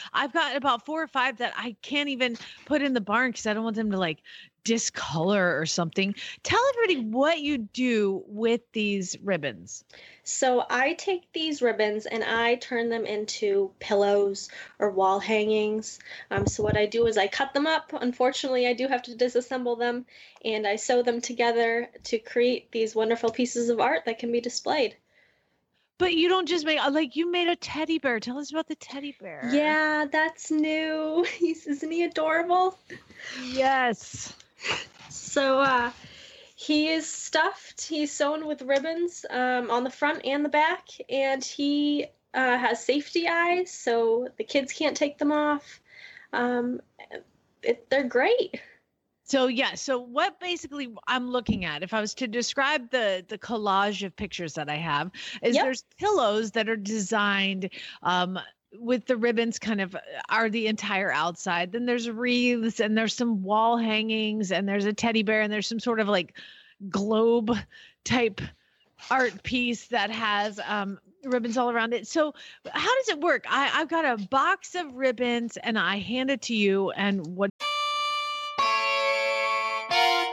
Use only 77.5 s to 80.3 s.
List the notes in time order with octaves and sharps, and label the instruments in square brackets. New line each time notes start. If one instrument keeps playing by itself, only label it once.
[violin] D5
[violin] A3 D7 [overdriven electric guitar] C#5
[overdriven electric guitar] F4 [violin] A#4 F#5